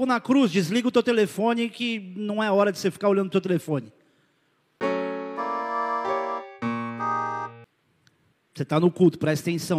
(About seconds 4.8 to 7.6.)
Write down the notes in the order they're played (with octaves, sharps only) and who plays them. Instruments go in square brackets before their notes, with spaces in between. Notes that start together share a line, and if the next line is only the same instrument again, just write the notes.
[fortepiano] F#3 A3 C#4
[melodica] A#3 E4 D5
[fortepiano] G4 C#5
[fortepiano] A#2 [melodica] C#6
[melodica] D#4 G4 G#4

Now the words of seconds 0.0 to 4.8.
na cruz, desliga o teu telefone que não é hora de você ficar olhando o teu telefone.